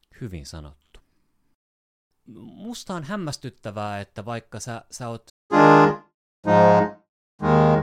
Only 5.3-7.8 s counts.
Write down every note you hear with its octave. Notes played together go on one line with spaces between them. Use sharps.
D#3 G#3 D4 F4 G#4
G#2 F3 G#3 D#4
D#2 D#3 G#3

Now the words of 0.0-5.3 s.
Hyvin sanottu. Musta on hämmästyttävää, että vaikka sä, sä oot